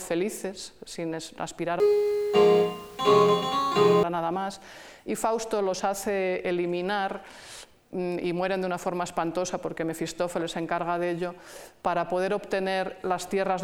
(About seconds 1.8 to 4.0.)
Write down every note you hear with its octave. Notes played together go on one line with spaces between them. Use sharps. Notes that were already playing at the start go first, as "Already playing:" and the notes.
Already playing: G#4
G#2 F3 A#3
C4
F2 C3 F3 G#3 C#4
C4
C4
C#4
F4
F2 C3 F3 G#3 D#4